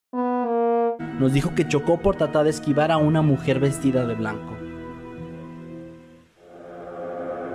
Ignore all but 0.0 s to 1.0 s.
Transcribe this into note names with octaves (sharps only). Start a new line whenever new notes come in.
B3
A#3